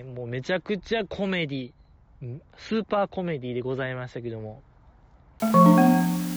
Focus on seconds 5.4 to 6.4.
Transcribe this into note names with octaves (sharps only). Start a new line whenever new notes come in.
A3
F3
D4
B3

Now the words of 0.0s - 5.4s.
もうめちゃくちゃコメディ、スーパーコメディでございましたけども。